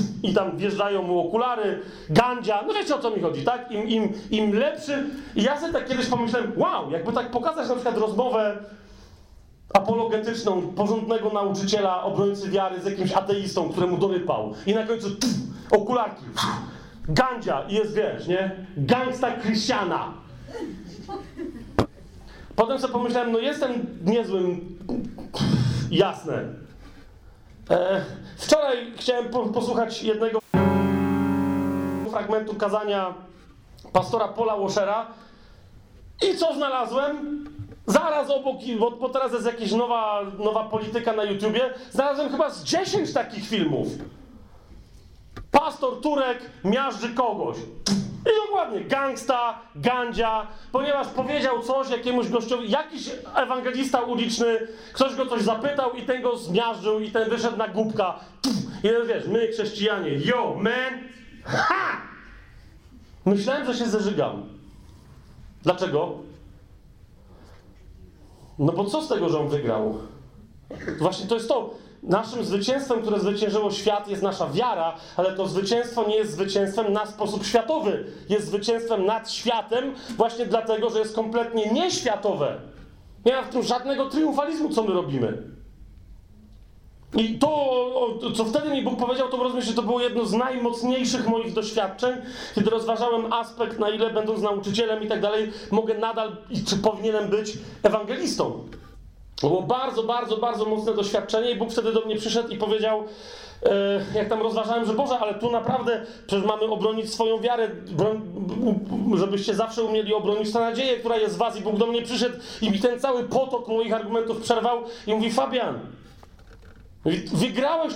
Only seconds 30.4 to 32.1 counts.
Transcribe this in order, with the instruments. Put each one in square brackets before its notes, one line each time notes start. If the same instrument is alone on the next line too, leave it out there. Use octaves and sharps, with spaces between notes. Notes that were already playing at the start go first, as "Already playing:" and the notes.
[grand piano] F#2 C#3 G3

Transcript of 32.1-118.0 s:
fragmentu kazania pastora Paula Washera i co znalazłem? Zaraz obok, bo, bo teraz jest jakaś nowa, nowa polityka na YouTubie, znalazłem chyba z 10 takich filmów. Pastor Turek miażdży kogoś. I dokładnie, gangsta, gandzia, ponieważ powiedział coś jakiemuś gościowi, jakiś ewangelista uliczny, ktoś go coś zapytał i ten go zmiażdżył i ten wyszedł na głupka. I ten wiesz, my chrześcijanie, yo, man, ha! Myślałem, że się zeżygam. Dlaczego? No bo co z tego, że on wygrał? Właśnie to jest to. Naszym zwycięstwem, które zwyciężyło świat, jest nasza wiara, ale to zwycięstwo nie jest zwycięstwem na sposób światowy. Jest zwycięstwem nad światem, właśnie dlatego, że jest kompletnie nieświatowe. Nie ma w tym żadnego triumfalizmu, co my robimy. I to, co wtedy mi Bóg powiedział, to rozumiem, że to było jedno z najmocniejszych moich doświadczeń, kiedy rozważałem aspekt, na ile będąc nauczycielem i tak dalej, mogę nadal i czy powinienem być ewangelistą. To było bardzo, bardzo, bardzo mocne doświadczenie i Bóg wtedy do mnie przyszedł i powiedział, e, jak tam rozważałem, że Boże, ale tu naprawdę przecież mamy obronić swoją wiarę, żebyście zawsze umieli obronić tę nadzieję, która jest w was. I Bóg do mnie przyszedł i mi ten cały potok moich argumentów przerwał i mówi, Fabian, Wygrałeś